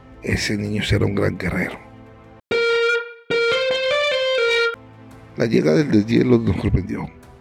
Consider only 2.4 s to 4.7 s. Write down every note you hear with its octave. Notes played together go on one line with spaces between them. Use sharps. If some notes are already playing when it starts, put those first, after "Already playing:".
A#4
A#4
C5
C5
D5
C5
A#4